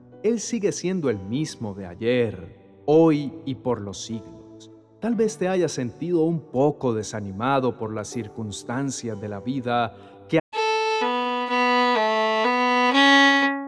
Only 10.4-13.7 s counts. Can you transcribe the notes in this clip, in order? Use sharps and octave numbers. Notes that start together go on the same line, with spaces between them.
A4
B3
B3
A3
B3
C#4